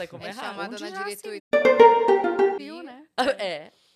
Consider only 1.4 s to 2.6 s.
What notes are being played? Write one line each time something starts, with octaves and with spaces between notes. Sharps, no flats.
D5
C5
A#4
G4
F4
G4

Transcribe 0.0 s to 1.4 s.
sai como É errado. chamada Onde na se diretoria.